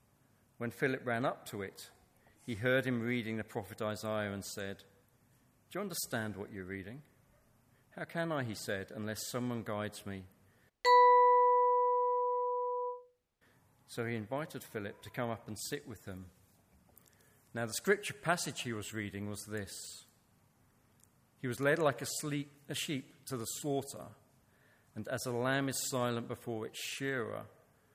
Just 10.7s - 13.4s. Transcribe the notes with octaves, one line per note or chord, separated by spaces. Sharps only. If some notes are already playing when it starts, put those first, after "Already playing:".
B4 B5